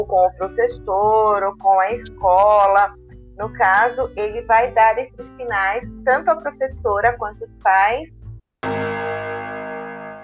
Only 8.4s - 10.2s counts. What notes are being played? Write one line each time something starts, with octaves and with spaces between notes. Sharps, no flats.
G#1 A#4